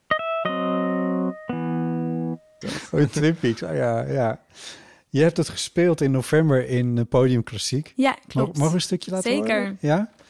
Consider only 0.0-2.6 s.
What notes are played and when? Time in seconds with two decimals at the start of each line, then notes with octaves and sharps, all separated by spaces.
0.11 D#5
0.19 E5
0.45 F#3 C4 D#5
1.49 E3 B3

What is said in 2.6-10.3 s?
Oh, in Twin Peaks. Oh, ja, ja. Je hebt het gespeeld in november in eh, Podium Klassiek. Ja, klopt. mag ik een stukje laten Zeker. horen? Ja?